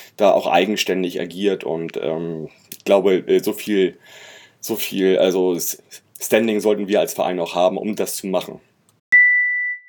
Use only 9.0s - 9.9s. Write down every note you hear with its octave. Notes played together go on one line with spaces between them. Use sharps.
B6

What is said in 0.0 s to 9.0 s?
da auch eigenständig agiert. Und ähm, ich glaube, äh, so viel, so viel, also Standing sollten wir als Verein auch haben, um das zu machen.